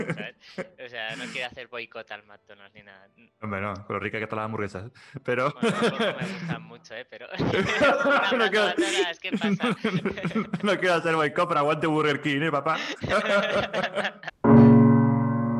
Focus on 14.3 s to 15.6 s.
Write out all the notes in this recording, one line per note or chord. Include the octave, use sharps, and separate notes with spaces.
A#2 C#3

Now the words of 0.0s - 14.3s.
O sea, no quiere hacer boicot al McDonald's ni nada. Hombre, no, con lo rica que están las hamburguesas. Pero. me gustan mucho, ¿eh? Pero. no, quiero... ¿Qué pasa? no quiero hacer boicot, pero aguante Burger King, ¿eh, papá?